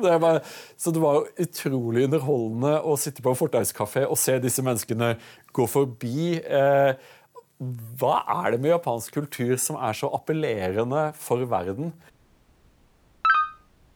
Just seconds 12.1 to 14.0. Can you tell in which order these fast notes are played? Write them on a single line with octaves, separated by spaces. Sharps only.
E6 G6 D#6